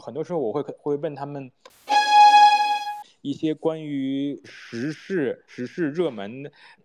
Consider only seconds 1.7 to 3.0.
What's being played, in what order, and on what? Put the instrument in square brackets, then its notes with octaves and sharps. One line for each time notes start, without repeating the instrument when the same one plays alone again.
[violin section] G#5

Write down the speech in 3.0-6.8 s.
一些关于时事、时事热门、